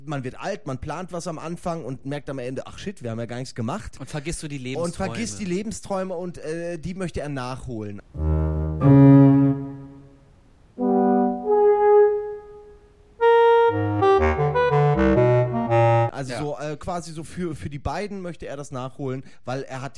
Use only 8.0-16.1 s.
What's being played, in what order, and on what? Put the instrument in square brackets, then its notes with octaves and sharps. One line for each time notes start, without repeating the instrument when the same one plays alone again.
[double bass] D#2
C#3
[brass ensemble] G3 B3
G#4
[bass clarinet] A#4
G#2
G4
D#2
D3
B4
D3
C2
B2
A#3
A#2